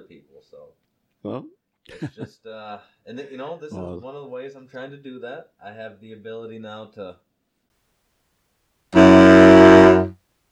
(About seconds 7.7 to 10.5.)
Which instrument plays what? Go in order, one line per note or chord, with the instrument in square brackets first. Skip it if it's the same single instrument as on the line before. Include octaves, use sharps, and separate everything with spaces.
[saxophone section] F#2 E4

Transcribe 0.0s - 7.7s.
people, so Well, it's just, uh, and th- you know, this Well- is one of the ways I'm trying to do that. I have the ability now to